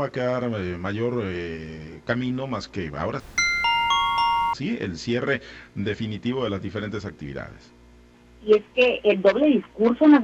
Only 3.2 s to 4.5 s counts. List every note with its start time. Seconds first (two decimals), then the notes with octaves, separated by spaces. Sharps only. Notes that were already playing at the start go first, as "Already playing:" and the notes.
3.38 F6 C7
3.64 A#5
3.90 C#6
4.18 A#5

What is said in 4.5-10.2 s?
sí el cierre definitivo de las diferentes actividades y es que el doble discurso en las